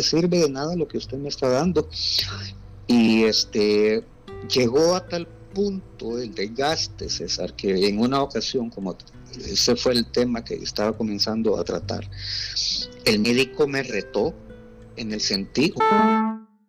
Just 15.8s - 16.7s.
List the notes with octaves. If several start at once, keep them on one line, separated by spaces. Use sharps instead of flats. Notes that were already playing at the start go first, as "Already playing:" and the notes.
Already playing: A4
G#3
A3